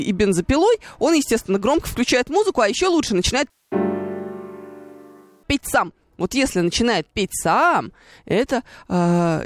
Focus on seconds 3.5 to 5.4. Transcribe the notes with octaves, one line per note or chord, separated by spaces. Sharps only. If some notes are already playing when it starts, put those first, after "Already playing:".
G2 D3 F#3 G3 A3 F4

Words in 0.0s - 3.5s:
и бензопилой, он, естественно, громко включает музыку, а еще лучше начинает